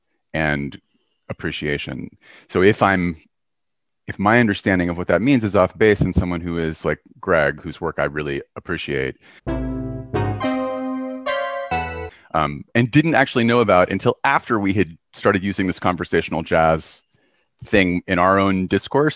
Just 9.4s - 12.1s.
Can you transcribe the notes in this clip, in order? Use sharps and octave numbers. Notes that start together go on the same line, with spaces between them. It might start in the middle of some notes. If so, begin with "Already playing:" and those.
A1 C3 E4
A#1 G#2 C#3 G#3 D#4 F#4
C4 D#5 G5 C6
C#5 D5 F5 C6 G6 B6
E2 A4 B4 F#5 B6 E7